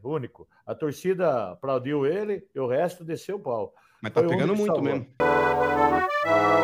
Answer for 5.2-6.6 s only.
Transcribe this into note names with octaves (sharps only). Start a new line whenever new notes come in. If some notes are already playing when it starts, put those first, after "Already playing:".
Already playing: E2 D3 B4
B4
A4
F#4
D5
G#2 E3 E5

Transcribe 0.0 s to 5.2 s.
O único. A torcida aplaudiu ele e o resto desceu o pau. Mas tá foi pegando muito mesmo.